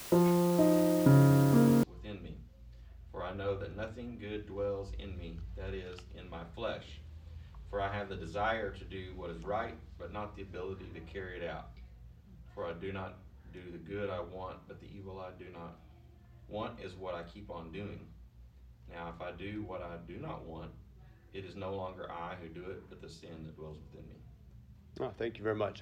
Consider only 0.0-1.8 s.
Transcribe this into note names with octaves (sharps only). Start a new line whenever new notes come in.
F3
D#4
C#3
A#3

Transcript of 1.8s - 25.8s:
within me. For I know that nothing good dwells in me, that is, in my flesh. For I have the desire to do what is right, but not the ability to carry it out. For I do not do the good I want, but the evil I do not want is what I keep on doing. Now, if I do what I do not want, it is no longer I who do it, but the sin that dwells within me. Oh, thank you very much.